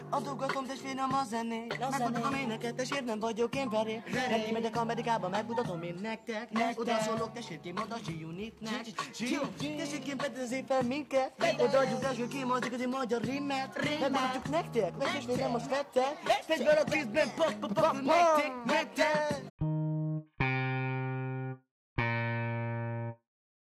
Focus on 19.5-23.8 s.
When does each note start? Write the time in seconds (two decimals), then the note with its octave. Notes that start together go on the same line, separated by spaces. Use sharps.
19.61 D#3
20.40 C3
21.98 A#2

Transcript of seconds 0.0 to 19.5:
Adogatom testvérem a zenét. Megmutatom én neked, testvért nem vagyok én veré Nem kimegyek Amerikába, megmutatom én nektek Oda szólok testvérként, oda G-Unitnek. Testvérként fedezé fel minket Oda adjuk első ki, majd igazi magyar rimmet. Megmondjuk nektek, meg is végem most vettek Fegyver a tízben, pak, pak, pak, nektek, nektek